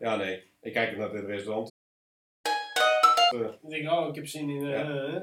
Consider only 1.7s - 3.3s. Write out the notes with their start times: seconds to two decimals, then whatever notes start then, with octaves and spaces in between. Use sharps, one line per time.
2.46 G#5
2.76 D#5 F#5
3.03 E6
3.17 F5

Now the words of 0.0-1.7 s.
ja, nee. Ik kijk naar het restaurant.